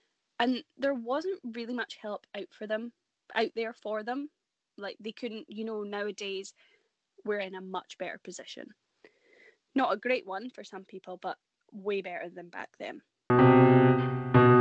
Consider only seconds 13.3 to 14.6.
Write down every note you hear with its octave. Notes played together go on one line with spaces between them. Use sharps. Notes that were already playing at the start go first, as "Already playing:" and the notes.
Already playing: B2
C3
B2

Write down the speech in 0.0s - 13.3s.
And there wasn't really much help out for them, out there for them. Like they couldn't you know nowadays we're in a much better position. Not a great one for some people but way better than back then.